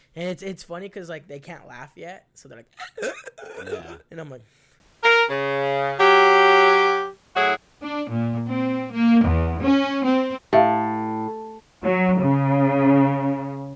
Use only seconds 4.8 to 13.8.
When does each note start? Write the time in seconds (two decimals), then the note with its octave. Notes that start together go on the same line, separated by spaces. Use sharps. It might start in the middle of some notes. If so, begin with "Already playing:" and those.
5.03 A#4
5.29 C#3
5.99 F#3 G4
7.36 A2 F#3 E4 F#4 G#4
7.82 D4
8.11 A#2
8.48 C4
8.93 A#3
9.24 E2
9.62 C#4
10.06 C4
10.53 A2 G4 E5 F5
11.83 F#3
12.20 C#3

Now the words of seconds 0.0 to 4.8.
And it's it's funny because like they can't laugh yet, so they're like, Yeah, and I'm like,